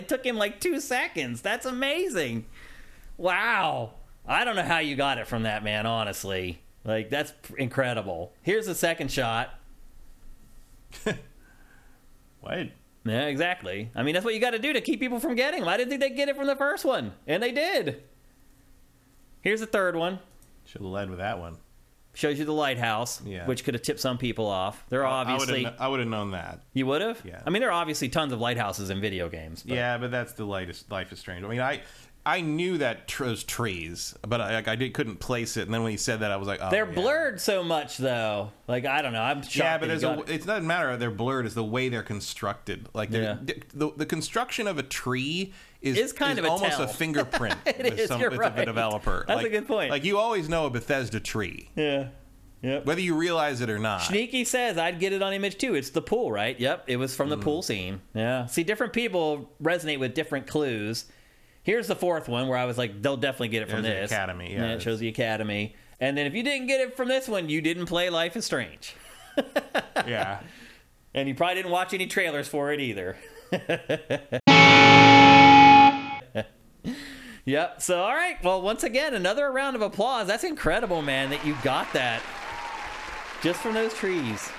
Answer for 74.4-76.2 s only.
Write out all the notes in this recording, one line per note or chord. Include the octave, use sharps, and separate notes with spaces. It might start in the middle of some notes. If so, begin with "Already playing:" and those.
C#4 A4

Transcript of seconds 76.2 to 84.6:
yep. So, all right. Well, once again, another round of applause. That's incredible, man, that you got that just from those trees.